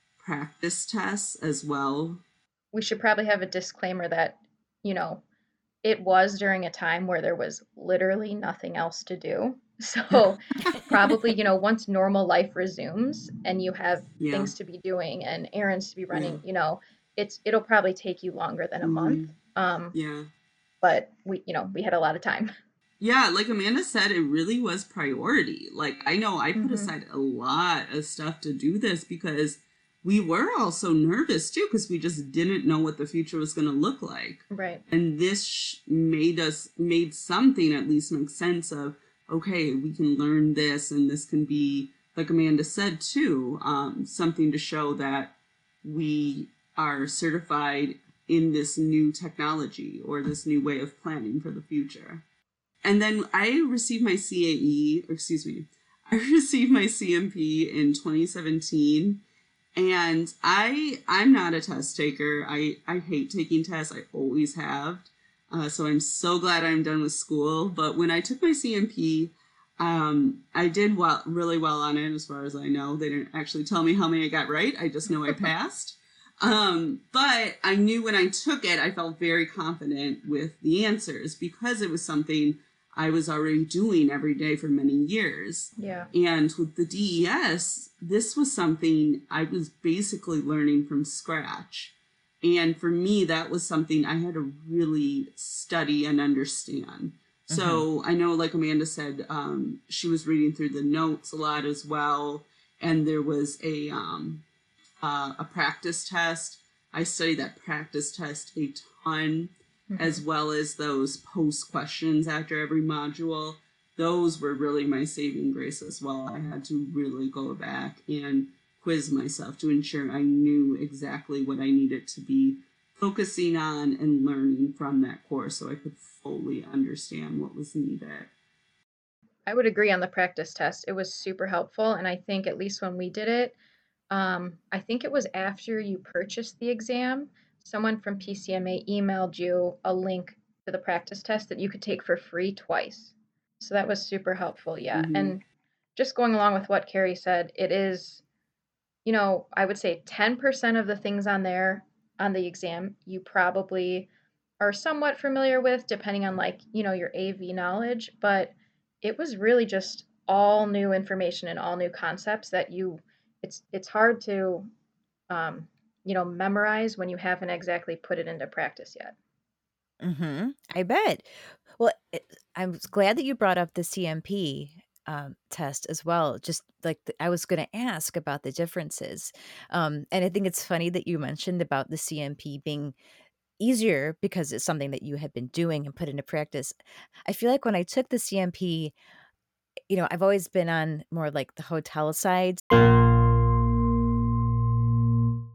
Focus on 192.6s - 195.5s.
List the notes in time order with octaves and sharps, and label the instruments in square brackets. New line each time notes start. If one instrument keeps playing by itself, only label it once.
[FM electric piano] A#1 A#2 A#3 C6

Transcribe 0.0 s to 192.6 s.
practice tests as well. We should probably have a disclaimer that, you know, it was during a time where there was literally nothing else to do. So probably, you know, once normal life resumes and you have yeah. things to be doing and errands to be running, yeah. you know, it's it'll probably take you longer than a mm-hmm. month. Um, yeah. But we, you know, we had a lot of time. Yeah, like Amanda said, it really was priority. Like I know I put mm-hmm. aside a lot of stuff to do this because we were also nervous too because we just didn't know what the future was going to look like. Right. And this made us made something at least make sense of okay, we can learn this and this can be like Amanda said too, um, something to show that we are certified in this new technology or this new way of planning for the future. And then I received my CAE, excuse me, I received my CMP in 2017 and I I'm not a test taker. I I hate taking tests. I always have. Uh, so I'm so glad I'm done with school. But when I took my CMP, um, I did well, really well on it, as far as I know. They didn't actually tell me how many I got right. I just know I passed. Um, but I knew when I took it, I felt very confident with the answers because it was something I was already doing every day for many years. Yeah. And with the DES, this was something I was basically learning from scratch. And for me, that was something I had to really study and understand. So mm-hmm. I know, like Amanda said, um, she was reading through the notes a lot as well, and there was a um, uh, a practice test. I studied that practice test a ton, mm-hmm. as well as those post questions after every module. Those were really my saving grace as well. I had to really go back and quiz myself to ensure I knew exactly what I needed to be focusing on and learning from that course so I could fully understand what was needed. I would agree on the practice test. It was super helpful. And I think, at least when we did it, um, I think it was after you purchased the exam, someone from PCMA emailed you a link to the practice test that you could take for free twice. So that was super helpful. Yeah. Mm-hmm. And just going along with what Kari said, it is, you know, I would say 10% of the things on there on the exam you probably are somewhat familiar with, depending on like, you know, your AV knowledge. But it was really just all new information and all new concepts that you it's it's hard to um, you know memorize when you haven't exactly put it into practice yet hmm I bet. Well, it, I'm glad that you brought up the CMP um, test as well. Just like the, I was going to ask about the differences, um, and I think it's funny that you mentioned about the CMP being easier because it's something that you had been doing and put into practice. I feel like when I took the CMP, you know, I've always been on more like the hotel side.